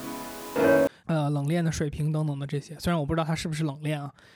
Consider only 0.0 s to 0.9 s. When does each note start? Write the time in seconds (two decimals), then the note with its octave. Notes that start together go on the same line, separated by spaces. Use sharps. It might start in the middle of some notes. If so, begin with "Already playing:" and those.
Already playing: C#3 G#3 B3 E4
0.56 F#2 D#3 A#3 C#4 E4 B4
0.64 C#5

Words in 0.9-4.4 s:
呃，冷链的水平等等的这些。虽然我不知道它是不是冷链啊，